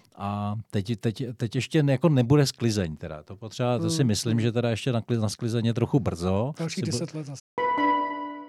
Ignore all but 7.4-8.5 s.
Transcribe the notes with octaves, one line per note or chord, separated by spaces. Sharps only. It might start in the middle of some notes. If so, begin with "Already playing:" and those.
B4 B5
D4 B5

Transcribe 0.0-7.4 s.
a teď, teď, teď ještě jako nebude sklizeň teda, to potřeba, to si hmm, myslím, že teda ještě na, na sklizeň je trochu brzo. Další deset let zase.